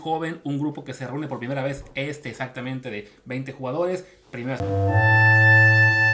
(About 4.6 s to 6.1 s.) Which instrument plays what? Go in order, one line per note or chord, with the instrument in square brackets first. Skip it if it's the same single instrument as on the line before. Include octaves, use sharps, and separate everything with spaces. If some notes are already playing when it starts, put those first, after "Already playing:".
Already playing: [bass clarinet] G2
[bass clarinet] A2 [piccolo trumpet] A5
[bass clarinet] A2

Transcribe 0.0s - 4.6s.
joven, un grupo que se reúne por primera vez, este exactamente de 20 jugadores, primeras